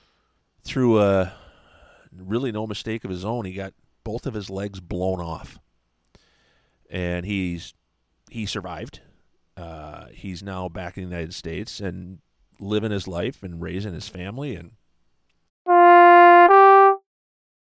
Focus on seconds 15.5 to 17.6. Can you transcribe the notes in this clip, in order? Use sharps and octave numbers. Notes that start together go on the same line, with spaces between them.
F4
G4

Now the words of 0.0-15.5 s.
through uh, really no mistake of his own, he got both of his legs blown off, and he's he survived. Uh, he's now back in the United States and living his life and raising his family and